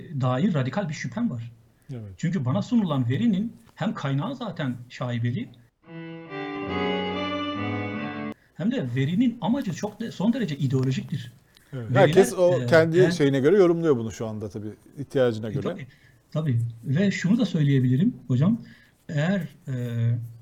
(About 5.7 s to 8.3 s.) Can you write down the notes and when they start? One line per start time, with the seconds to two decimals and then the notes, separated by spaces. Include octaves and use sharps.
5.84 E3
6.28 D3 G4
6.66 F#2 B3 G#4
7.10 D4 D5
7.54 G#2 B3
7.94 D3 A3